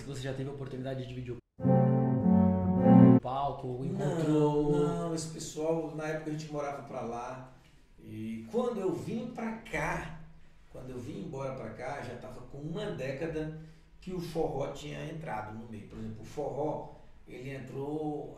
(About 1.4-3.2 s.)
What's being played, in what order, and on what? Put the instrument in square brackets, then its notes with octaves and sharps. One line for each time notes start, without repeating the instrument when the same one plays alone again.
[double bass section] C3 F#3 A3 C4
F#2 F#3 A3
B2 F#3 A3 C4